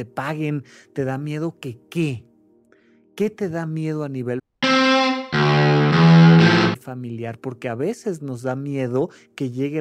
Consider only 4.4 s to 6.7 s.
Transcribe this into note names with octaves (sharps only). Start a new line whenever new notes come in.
C4
D2
E2
A2 F3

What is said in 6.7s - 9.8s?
familiar? Porque a veces nos da miedo que llegue